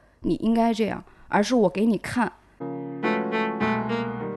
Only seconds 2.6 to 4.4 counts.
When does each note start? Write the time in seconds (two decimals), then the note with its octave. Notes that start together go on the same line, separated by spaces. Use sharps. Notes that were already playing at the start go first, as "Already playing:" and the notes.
Already playing: C#3 F3 A#3
3.03 F3 G#3 A3 C#4 F#4 B4
3.32 A3
3.60 C2 B2 G#3 A3
3.89 A#3
4.20 D#3 G3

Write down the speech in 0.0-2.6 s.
你应该这样，而是我给你看。